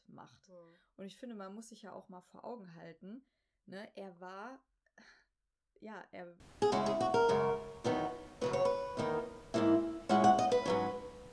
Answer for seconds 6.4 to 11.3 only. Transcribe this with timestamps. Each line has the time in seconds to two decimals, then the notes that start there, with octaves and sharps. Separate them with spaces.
6.62 G#4
6.72 C#3 G#3 C#4 E4 F#4
6.86 G#4
7.01 F#4
7.14 A#4
7.29 F#2 C#3 G#3
7.84 E2 D#3 F#3 B3 D#4
8.41 F#2 C#3 F#3 B4
8.53 C#5
8.65 B4
8.97 E2 D#3 A#3 D#4
9.54 G#2 E3 A#3 E4
10.09 A#2 G#3 C#4 E4 F#5
10.24 F#5
10.39 D#5
10.52 B4
10.65 G#2 F#3 C#4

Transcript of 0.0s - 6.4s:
macht. Mhm. Und ich finde, man muss sich ja auch mal vor Augen halten, Ne? Er war, ja, er